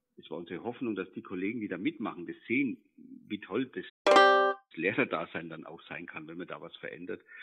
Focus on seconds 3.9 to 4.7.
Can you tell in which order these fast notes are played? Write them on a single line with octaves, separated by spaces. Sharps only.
G3 C4 G4